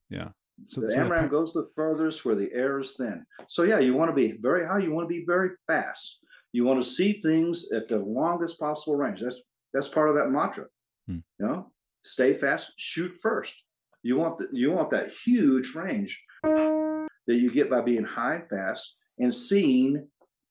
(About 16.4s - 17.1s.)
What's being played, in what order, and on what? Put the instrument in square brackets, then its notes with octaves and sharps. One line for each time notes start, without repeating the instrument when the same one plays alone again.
[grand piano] D#4